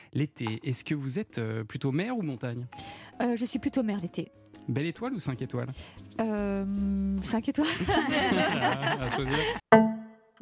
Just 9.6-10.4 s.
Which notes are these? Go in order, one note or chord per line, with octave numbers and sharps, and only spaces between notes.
A3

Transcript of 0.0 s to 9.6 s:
l'été, est-ce que vous êtes euh, plutôt mer ou montagne? Euh, je suis plutôt mère l'été. Belle étoile ou 5 étoiles Euh, 5 étoiles. à choisir.